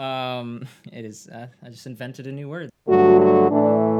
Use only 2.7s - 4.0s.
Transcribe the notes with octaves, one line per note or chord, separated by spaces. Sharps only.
G2 D3 F#3 A3 F#4
F#4
A2 E3 A3 D4